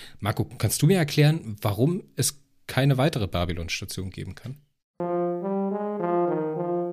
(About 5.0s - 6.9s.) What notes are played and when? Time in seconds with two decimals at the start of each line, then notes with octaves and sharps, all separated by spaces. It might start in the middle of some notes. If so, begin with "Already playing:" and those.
Already playing: F3
5.42 G3
5.71 G#3
6.00 F3
6.28 D#3
6.56 F3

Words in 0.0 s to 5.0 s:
Marco, kannst du mir erklären, warum es keine weitere Babylon-Station geben kann?